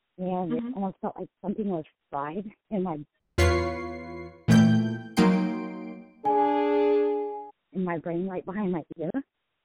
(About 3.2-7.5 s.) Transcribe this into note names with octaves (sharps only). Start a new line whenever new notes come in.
E2 F4 B4 C#5 C#6 C7
A#2 E3 A3 G5 G6
F#3 A#3 D#4 G5 C6 D7
D4 G#4 G#5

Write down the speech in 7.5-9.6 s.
in my brain right behind my ear.